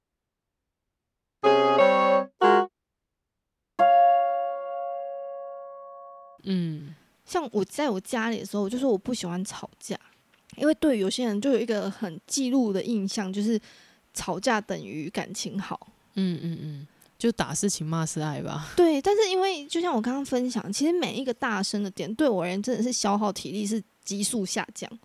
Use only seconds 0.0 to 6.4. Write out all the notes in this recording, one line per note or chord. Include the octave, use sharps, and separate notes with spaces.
C3 C#4 G#4
G3 C4 C#5
G#3 F4 F#4 A#4
C#5 F5